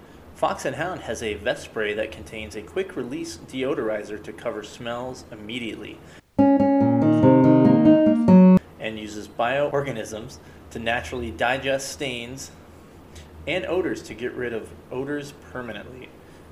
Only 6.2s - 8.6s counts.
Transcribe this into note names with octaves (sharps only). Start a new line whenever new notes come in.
C#4
C#4
A#2
D#3
C3
D#3
A#3
D#4
A#3
F#3